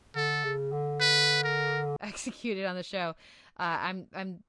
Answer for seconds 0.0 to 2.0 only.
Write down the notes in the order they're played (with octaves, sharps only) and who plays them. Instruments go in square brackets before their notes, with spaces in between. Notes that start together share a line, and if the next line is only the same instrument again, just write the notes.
[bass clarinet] D3 [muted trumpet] A4
[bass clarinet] C#3
D3
[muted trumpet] B4
A#4